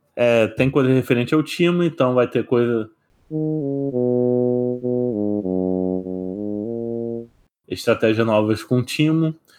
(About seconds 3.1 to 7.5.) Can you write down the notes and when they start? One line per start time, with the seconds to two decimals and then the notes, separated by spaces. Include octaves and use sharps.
3.32 D#3
3.61 C#3
3.93 B2
4.83 B2
5.14 G#2
5.43 F#2
6.04 F#2
6.35 G#2
6.65 A#2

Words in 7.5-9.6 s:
estratégia novas com o time.